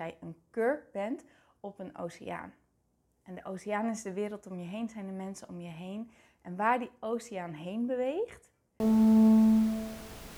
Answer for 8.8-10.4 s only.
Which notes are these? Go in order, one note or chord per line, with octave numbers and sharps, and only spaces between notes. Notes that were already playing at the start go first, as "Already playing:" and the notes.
Already playing: A3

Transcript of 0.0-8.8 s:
jij een kurk bent op een oceaan. En de oceaan is de wereld om je heen, zijn de mensen om je heen. En waar die oceaan heen beweegt,